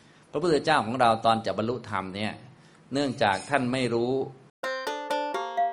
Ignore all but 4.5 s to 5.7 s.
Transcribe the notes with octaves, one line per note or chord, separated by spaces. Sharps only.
C4 C5
D4 A4
D4 C5
A#3 G4
F5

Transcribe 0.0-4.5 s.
พระพุทธเจ้าของเราตอนจับบรรลุธรรมเนี่ยเนื่องจากท่านไม่รู้